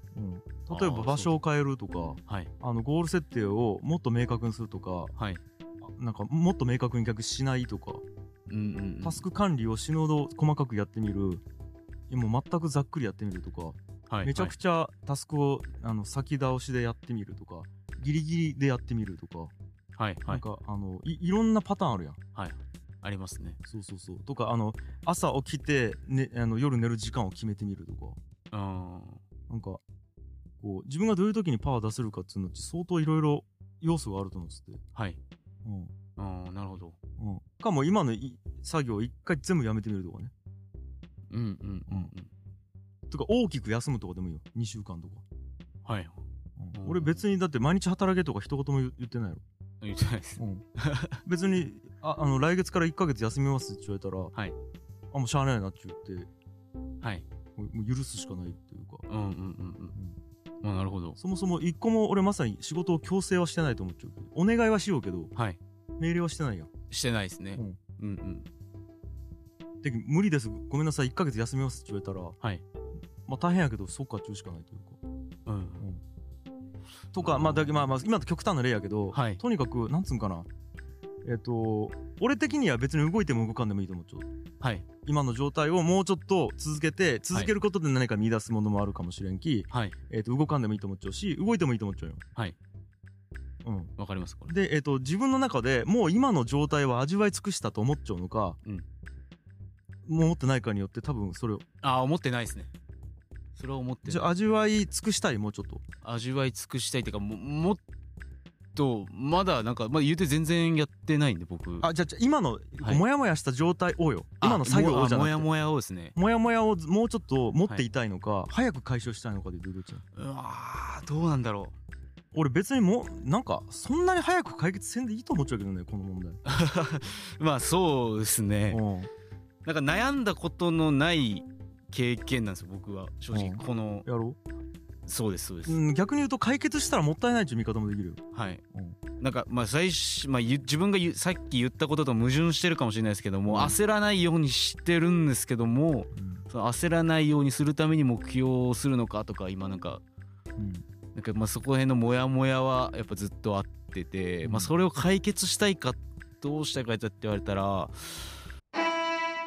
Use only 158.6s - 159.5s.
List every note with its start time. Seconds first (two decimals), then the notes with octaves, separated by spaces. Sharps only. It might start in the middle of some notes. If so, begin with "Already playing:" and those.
158.74 E4